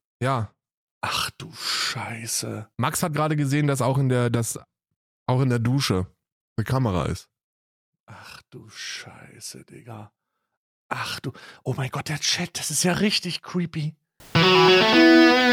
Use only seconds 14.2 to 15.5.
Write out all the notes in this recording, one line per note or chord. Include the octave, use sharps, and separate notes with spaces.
E3
F#3 F#4
E3
F#3
A3
B3 E4